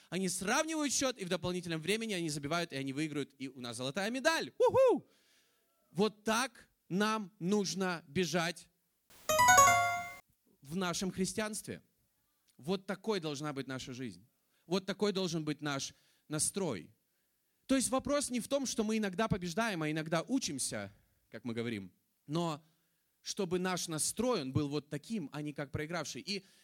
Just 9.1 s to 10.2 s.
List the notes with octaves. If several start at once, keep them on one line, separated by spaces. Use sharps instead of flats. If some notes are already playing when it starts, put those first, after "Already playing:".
D#5
B5
F#5
C#5
F5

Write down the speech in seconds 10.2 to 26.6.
в нашем христианстве. Вот такой должна быть наша жизнь. Вот такой должен быть наш настрой. То есть вопрос не в том, что мы иногда побеждаем, а иногда учимся, как мы говорим, но чтобы наш настрой, он был вот таким, а не как проигравший. И